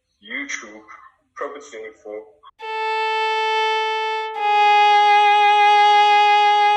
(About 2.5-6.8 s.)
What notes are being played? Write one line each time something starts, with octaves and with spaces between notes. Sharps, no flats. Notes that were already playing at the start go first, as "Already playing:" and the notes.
A4
G#4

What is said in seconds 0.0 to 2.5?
YouTube, Property Info,